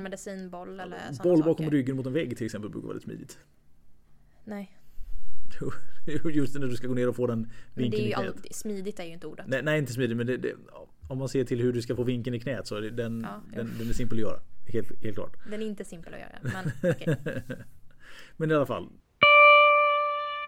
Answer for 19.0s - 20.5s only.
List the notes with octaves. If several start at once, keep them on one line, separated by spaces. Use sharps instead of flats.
D5